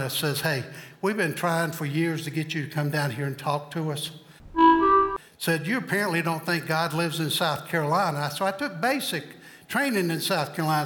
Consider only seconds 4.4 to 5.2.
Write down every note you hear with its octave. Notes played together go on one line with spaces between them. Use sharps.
E4
G4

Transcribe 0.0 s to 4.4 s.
that says, Hey, we've been trying for years to get you to come down here and talk to us.